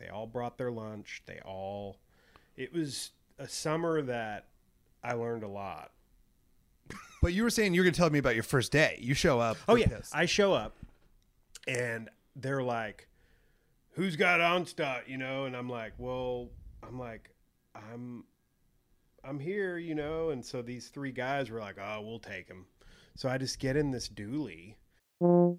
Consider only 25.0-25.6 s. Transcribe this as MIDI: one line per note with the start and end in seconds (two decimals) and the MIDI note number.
25.21 25.48 53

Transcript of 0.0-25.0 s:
they all brought their lunch they all it was a summer that i learned a lot But you were saying you were going to tell me about your first day. You show up. Oh you're yeah, pissed. I show up, and they're like, "Who's got Onstott?" You know, and I'm like, "Well, I'm like, I'm, I'm here," you know, and so these three guys were like, "Oh, we'll take him." So I just get in this dually,